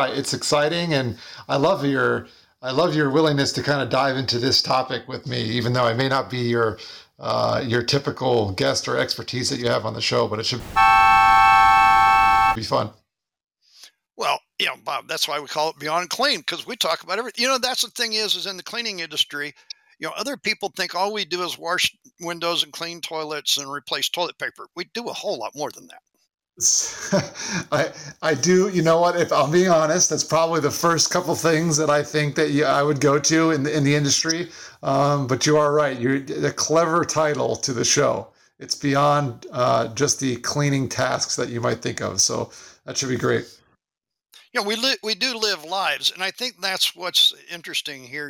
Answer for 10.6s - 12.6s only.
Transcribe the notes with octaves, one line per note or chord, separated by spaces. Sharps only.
G5 A5 C#6 E6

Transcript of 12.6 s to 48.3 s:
be fun. Well, you know, Bob, that's why we call it Beyond Clean because we talk about everything. You know, that's the thing is, is in the cleaning industry, you know, other people think all we do is wash windows and clean toilets and replace toilet paper. We do a whole lot more than that. I I do. You know what? If I'm being honest, that's probably the first couple things that I think that you, I would go to in the in the industry. Um, but you are right. You're a clever title to the show. It's beyond uh, just the cleaning tasks that you might think of. So that should be great you know, we li- we do live lives, and I think that's what's interesting here.